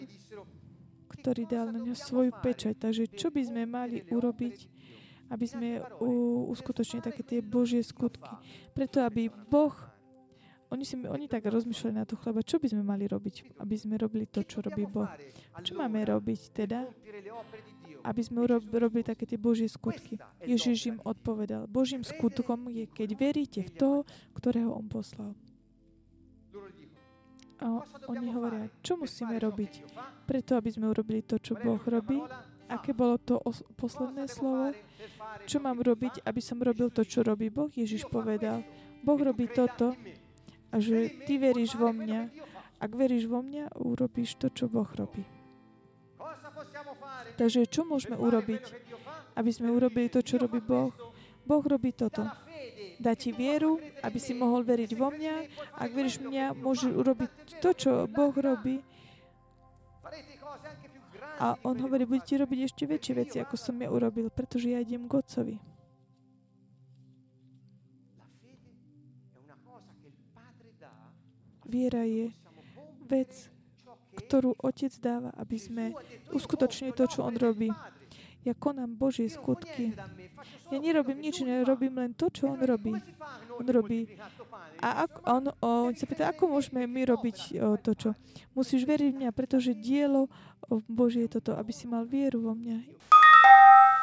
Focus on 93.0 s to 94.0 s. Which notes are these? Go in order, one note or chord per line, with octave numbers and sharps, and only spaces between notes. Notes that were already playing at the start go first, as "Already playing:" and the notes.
D#6
A#6
E6
G5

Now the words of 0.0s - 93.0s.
ktorý dal na ňo svoju pečať. Takže čo by sme mali urobiť, aby sme uskutočnili také tie Božie skutky? Preto, aby Boh oni, si, oni tak rozmýšľali na to chleba, čo by sme mali robiť, aby sme robili to, čo robí Boh. Čo máme robiť teda, aby sme robili také tie Božie skutky? Ježiš im odpovedal, Božím skutkom je, keď veríte v toho, ktorého On poslal. A oni hovoria, čo musíme robiť? Preto, aby sme urobili to, čo Boh robí, aké bolo to os- posledné slovo? Čo mám robiť, aby som robil to, čo robí Boh? Ježiš povedal, Boh robí toto a že ty veríš vo mňa. Ak veríš vo mňa, urobíš to, čo Boh robí. Takže čo môžeme urobiť, aby sme urobili to, čo robí Boh? Boh robí toto. Dá ti vieru, aby si mohol veriť vo mňa. Ak veríš mňa, môžeš urobiť to, čo Boh robí. A on hovorí, budete robiť ešte väčšie veci, ako som ja urobil, pretože ja idem k Otcovi. Viera je vec, ktorú Otec dáva, aby sme uskutočnili to, čo On robí. Ja konám Božie skutky. Ja nerobím nič, nerobím len to, čo On robí. On robí. A ako, on, on sa pýta, ako môžeme my robiť to, čo? Musíš veriť v mňa, pretože dielo Božie je toto, aby si mal vieru vo mňa.